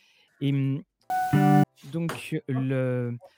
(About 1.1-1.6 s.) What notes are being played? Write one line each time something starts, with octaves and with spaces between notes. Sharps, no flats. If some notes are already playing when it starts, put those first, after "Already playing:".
Already playing: F#5
D3 G3 D4